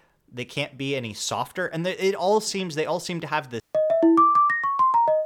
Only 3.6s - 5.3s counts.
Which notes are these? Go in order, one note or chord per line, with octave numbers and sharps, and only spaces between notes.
D#5
E5
E4
D6
D6
A#6
C#6
C6
A#5
D#5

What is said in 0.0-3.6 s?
They can't be any softer, and it all seems they all seem to have the